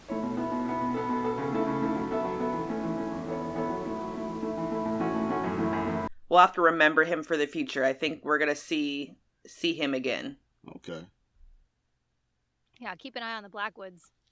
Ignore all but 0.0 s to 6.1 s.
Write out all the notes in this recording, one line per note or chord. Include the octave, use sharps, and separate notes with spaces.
A3 E4 C#5
B2
B3 E4
B2
B3 E4
B2
B3 A4
B2
B3 A4
C#3
A3 E4 A4
C#3
A3 E4 A4
F#3
B3 A4 E5
F#3
B3 A4 E5
E3
A3 C#4
E3
A3 C#4
E2
E3 B3 A4 C#5
E2
E3 B3 A4 C#5
F#3
A3 E4
F#3
A3 E4
E3
A3 E4
E3
A3 E4
A2
E3 A3 C#4 F#4
A2
E3 A3 C#4 F#4
F#2
E3 A3 E4
F#2
E3 A3 E4